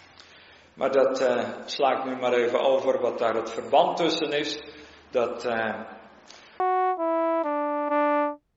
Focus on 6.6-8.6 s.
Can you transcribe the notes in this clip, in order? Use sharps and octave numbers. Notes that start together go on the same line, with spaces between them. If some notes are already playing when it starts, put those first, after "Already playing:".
Already playing: F#4
E4
D4
D4